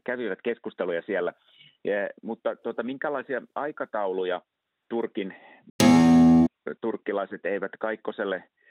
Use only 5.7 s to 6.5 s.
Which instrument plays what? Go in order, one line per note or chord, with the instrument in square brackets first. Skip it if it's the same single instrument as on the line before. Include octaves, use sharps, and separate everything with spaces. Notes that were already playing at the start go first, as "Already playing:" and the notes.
[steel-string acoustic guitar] E2